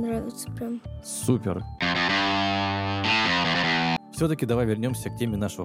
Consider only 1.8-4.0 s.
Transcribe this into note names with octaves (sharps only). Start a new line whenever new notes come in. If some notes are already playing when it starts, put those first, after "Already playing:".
F2
F2
G2
A2
F2
E2
F2
E2